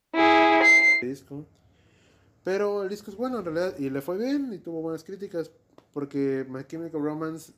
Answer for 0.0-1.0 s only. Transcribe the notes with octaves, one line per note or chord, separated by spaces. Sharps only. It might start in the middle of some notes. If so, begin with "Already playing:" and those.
E4 G#4
C7